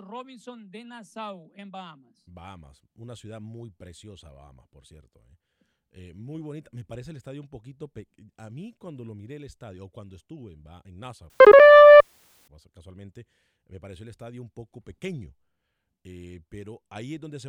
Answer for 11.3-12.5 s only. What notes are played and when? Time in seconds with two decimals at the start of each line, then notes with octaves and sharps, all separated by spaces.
11.40 C5
11.47 G#4
11.53 C#5
11.60 D5